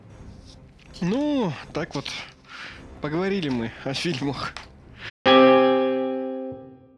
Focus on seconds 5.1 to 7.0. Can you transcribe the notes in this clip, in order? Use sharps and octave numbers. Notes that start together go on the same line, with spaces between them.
C4 G4 G#5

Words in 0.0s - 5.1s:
Ну, так вот, поговорили мы о фильмах.